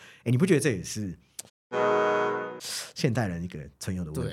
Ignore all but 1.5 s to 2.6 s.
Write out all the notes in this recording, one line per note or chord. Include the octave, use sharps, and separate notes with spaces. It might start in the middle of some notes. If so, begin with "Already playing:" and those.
B2 D#3 F#3 G#3